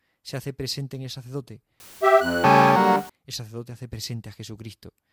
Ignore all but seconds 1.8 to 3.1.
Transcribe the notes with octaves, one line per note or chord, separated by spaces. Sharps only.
G4 E5
F2 F#6
C#3 G3 A3 G#5
D3 F#3 G3 A#3